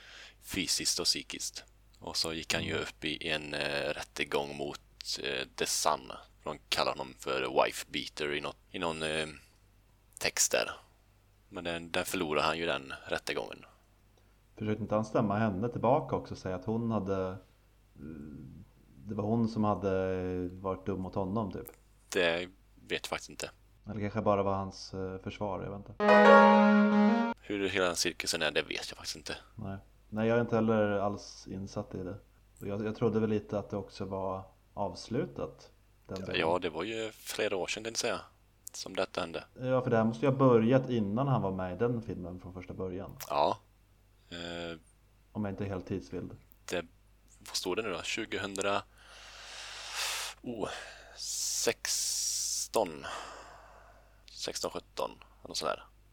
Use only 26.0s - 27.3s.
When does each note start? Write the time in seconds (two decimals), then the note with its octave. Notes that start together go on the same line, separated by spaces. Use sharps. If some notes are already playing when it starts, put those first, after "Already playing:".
Already playing: G#3
26.08 B4 D#5
26.25 A#4 C#5
26.92 G#3
27.08 A#3